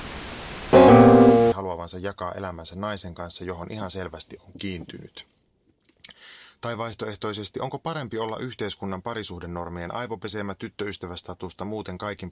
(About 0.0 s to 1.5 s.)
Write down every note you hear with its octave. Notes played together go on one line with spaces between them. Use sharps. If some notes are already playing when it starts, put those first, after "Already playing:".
F#2 C4 C#4
A#2 B3 C4 G4